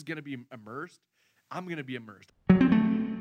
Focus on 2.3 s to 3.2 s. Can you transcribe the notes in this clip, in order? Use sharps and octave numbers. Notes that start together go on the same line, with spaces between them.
F#3
C4
A3